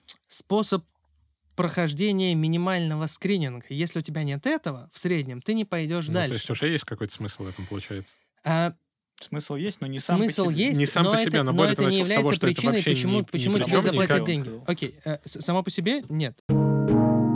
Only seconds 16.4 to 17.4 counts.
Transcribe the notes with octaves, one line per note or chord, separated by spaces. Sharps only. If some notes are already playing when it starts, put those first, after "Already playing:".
C#3 G#3 D#4 A#4
A#2 A#3 D#4 G#4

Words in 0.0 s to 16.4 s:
способ прохождения минимального скрининга. Если у тебя нет этого, в среднем, ты не пойдешь Ну, то дальше. есть уже есть какой-то смысл в этом, получается. А, Смысл есть, но не сам смысл по себе. есть, Не сам но, по это, себе, но набор это это не того, является что это причиной, вообще почему, ни почему при тебе заплатят никак. деньги. Окей, э, само по себе нет.